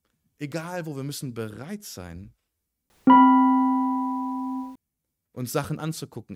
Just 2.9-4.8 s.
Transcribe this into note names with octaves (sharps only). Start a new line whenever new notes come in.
C4 B5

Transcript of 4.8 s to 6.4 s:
uns Sachen anzugucken.